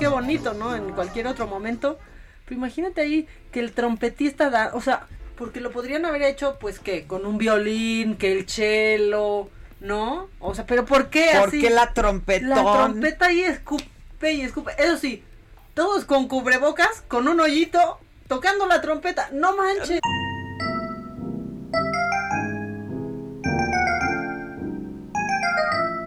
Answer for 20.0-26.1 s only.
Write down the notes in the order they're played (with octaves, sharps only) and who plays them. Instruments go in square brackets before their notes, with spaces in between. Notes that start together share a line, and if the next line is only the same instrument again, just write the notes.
[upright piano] G1 F2 C3 E3 [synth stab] A#5
[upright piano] C#2 B2 F#3 A#3 [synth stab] E5
[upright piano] C#2 C3 E3 G3 A#3
[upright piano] F2 D3 G3 [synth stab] E5
[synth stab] F5
G5
[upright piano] A1 G#2 D#3 G#3 [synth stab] G#5
[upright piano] C3 E3 G#3
[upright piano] E1 D2 D3 F3 A#3 [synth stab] G5
[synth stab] G5
F#5
F5
[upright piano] C#3 F3 A3 D4 [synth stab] G5
[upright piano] C#2 C#3 F#3 B3 D#4
[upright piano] A2 E3 G3 B3 [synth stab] G#5
[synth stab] G5
F5
D#5
[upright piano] A1 A2 F3 [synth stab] E5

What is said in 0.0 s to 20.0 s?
que bonito, ¿no? En cualquier otro momento. Pero imagínate ahí que el trompetista da, o sea, porque lo podrían haber hecho, pues que con un violín, que el cello, ¿no? O sea, pero ¿por qué ¿Por así? qué la trompetón? La trompeta ahí escupe y escupe. Eso sí, todos con cubrebocas, con un hoyito, tocando la trompeta. No manches.